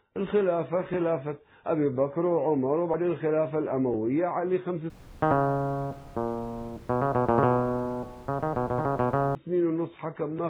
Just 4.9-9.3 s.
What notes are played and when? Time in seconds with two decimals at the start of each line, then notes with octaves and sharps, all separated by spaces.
5.22 D#3
5.31 C#3
6.17 A#2
6.89 B2
7.02 C#3
7.15 B2
7.29 A#2
7.38 C#3
7.43 B2
8.28 C#3
8.43 D#3
8.56 B2
8.70 B2
8.78 D#3
8.85 C#3
8.99 B2
9.13 C#3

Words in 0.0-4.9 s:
الخلافة خلافة أبي بكر وعمر وبعدين الخلافة الأموية علي خمس